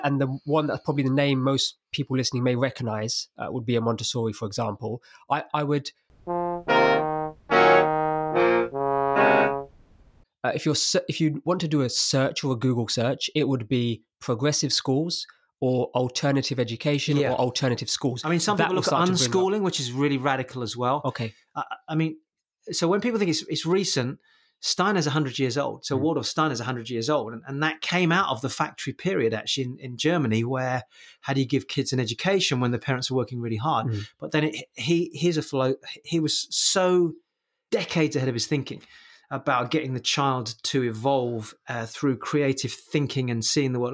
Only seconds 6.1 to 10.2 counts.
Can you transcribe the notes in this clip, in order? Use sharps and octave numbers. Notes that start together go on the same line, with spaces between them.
F3
C3 D#3 F3 A#3 F4 A#4
A#2 D#3 F#3 A#3 C#4
A#2 F3 A#3
C#3
C3 D#3 G#3 C#4 F#4